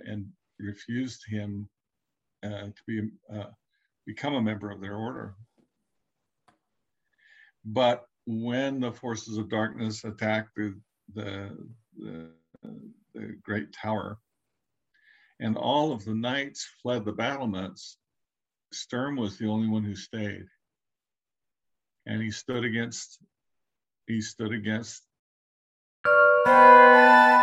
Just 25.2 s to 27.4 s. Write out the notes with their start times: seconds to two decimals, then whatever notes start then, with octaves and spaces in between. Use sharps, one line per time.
26.05 B4 D5 C#6 F6
26.46 B3 B4 C5 D#5 F#5 G5
26.93 A5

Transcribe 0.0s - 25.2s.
and refused him uh, to be uh, become a member of their order. But when the forces of darkness attacked the, the, the the great tower. And all of the knights fled the battlements. Sturm was the only one who stayed. And he stood against he stood against